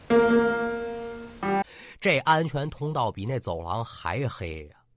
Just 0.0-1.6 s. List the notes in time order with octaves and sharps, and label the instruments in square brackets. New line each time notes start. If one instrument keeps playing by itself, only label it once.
[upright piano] A#3
A#3
G3